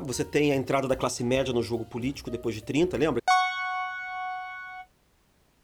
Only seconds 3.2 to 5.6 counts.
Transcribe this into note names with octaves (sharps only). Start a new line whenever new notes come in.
F#5 C#6